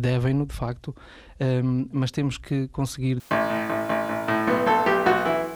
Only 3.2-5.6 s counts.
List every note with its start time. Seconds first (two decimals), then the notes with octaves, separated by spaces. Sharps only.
3.31 A1
3.50 A2
3.69 A1
3.89 A1
4.09 A1
4.28 A2
4.47 B1 B3
4.67 B1 A4
4.86 B1 G4
5.06 B1 F#4
5.25 E3 E4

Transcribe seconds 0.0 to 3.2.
e devem-no, de facto, um, mas temos que conseguir